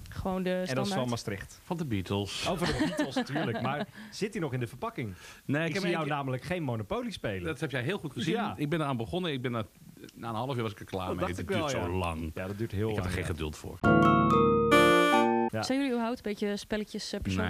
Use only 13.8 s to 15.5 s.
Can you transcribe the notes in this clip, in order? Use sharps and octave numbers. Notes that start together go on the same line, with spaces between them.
G1 D2 A2 E3 F5 C#6 F6
C#6 E6
A#4 D#6
F3 D4
A#2 G5 A5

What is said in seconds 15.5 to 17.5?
Ja. Zijn jullie überhaupt een beetje spelletjes uh, personen?